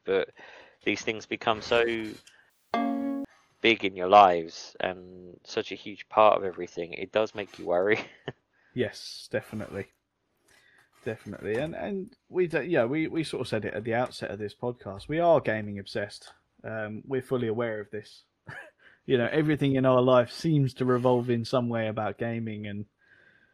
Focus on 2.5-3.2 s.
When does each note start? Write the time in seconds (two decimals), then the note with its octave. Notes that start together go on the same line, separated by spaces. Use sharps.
2.74 A#3 C#4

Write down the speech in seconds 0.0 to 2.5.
But these things become so